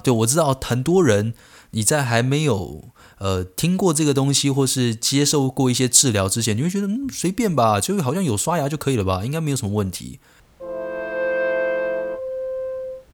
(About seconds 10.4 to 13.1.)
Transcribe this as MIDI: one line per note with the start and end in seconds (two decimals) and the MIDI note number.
10.62 12.16 53
10.62 12.16 57
10.62 12.16 64
10.62 12.16 72
12.17 12.96 72